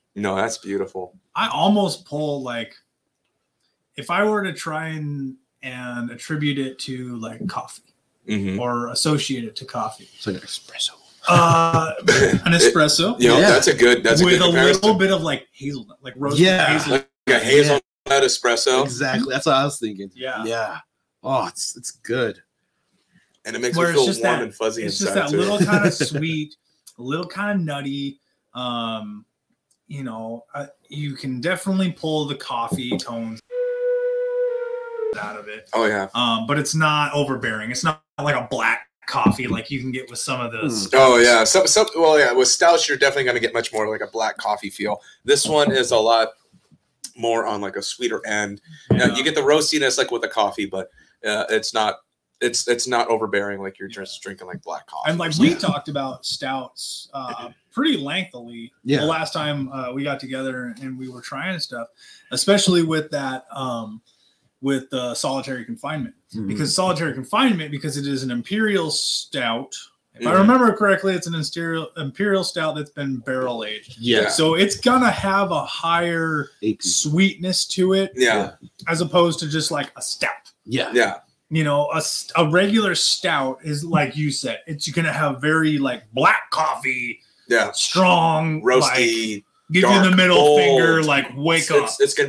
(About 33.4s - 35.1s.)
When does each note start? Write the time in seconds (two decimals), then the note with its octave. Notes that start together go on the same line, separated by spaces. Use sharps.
33.51 B4
34.48 A#4
34.97 A4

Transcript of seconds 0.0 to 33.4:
no, that's beautiful. I almost pull like if I were to try and and attribute it to like coffee hmm or associate it to coffee. It's like an espresso. Uh, an espresso You know, Yeah. that's a good. That's a with good a little bit of like hazelnut, like roasted Yeah. hazelnut. like a hazelnut espresso, Exactly. That's what I was thinking. Yeah. Yeah. Oh, it's it's good. and it makes Where me feel warm that- and fuzzy It's just that too. little kind of sweet, a little kind of nutty. Um, you know, uh, you can definitely pull the coffee tones